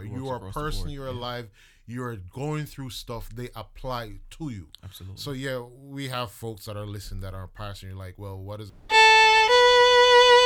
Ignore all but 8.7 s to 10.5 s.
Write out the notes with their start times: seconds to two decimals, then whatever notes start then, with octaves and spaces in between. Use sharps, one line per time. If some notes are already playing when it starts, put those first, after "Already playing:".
8.91 A4
9.50 B4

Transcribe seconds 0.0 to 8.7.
you are a person, you're yeah. alive, you're going through stuff, they apply to you. Absolutely. So yeah, we have folks that are listening that are passionate. You're like, well, what is